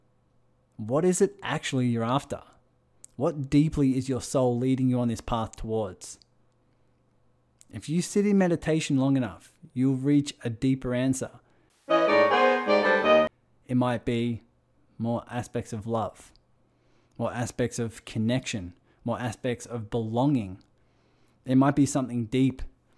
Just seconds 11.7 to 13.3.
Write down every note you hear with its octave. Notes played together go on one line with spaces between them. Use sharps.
E3 C#4 D#5
A2 G#3 D#4 C#5 D5
B3 G#4 A#4 C5
G#2 G4 D5
G3 D4 A4 B4 C5 D5
D#2 D#5